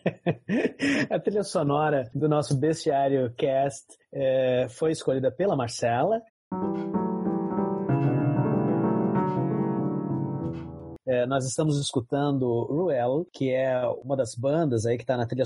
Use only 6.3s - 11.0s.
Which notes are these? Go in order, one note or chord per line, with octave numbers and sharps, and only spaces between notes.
F#3
E3 G3
F#3 A3
E3 G3
F#3
E3 G3
C#3 E3
B2 D3
B2 D3
D3 F#3
A3
E3 G3
E3 G3
F#3 A3
E3 G3
D3 F#3
C#3 E3
A3
E3 G3
D3 F#3
A2 C#3
E2